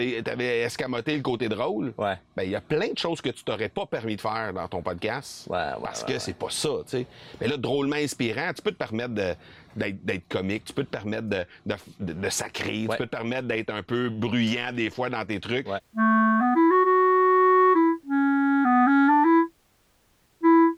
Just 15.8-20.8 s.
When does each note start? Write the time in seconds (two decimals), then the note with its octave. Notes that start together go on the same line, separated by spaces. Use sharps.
15.96 A3
16.41 B3
16.56 E4
16.71 F#4
16.85 F#4
17.75 E4
18.06 C#4
18.65 B3
18.87 C#4
19.09 D4
19.24 E4
20.43 E4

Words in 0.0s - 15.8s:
tu avais, escamoté le côté drôle, Ouais. ben il y a plein de choses que tu t'aurais pas permis de faire dans ton podcast Ouais, ouais, parce que c'est pas ça, tu sais. Mais là, drôlement inspirant, tu peux te permettre de- d'être comique, tu peux te permettre de, de, de, de sacrer, Ouais. tu peux te permettre d'être un peu bruyant des fois dans tes trucs, Ouais.